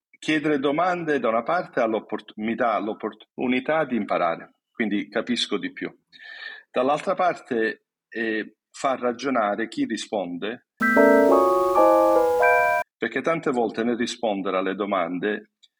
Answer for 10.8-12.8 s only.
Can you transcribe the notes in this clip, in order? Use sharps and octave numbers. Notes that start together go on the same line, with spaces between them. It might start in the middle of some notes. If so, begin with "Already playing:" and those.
A3 B3 E6 G6 B6
C#4 A4 A#4 D5 E5 A#5
F4 F#4 C#5 G#5 C#6 D#6
E4 C5 D#5 G#5 A5 D6
B4 G#5
D#5 F5 B5 G6 D7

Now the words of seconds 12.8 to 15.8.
perché tante volte nel rispondere alle domande